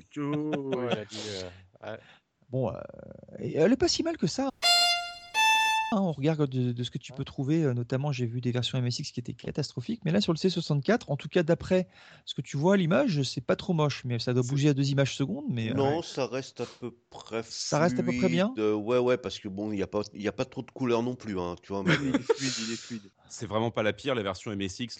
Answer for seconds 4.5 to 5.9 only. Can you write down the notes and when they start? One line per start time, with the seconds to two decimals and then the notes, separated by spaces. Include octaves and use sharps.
4.63 F5
5.36 A5